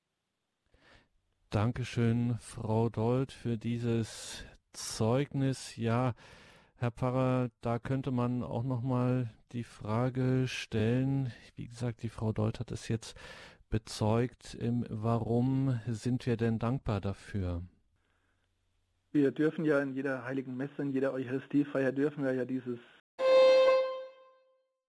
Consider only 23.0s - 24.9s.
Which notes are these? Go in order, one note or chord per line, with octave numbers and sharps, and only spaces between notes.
C5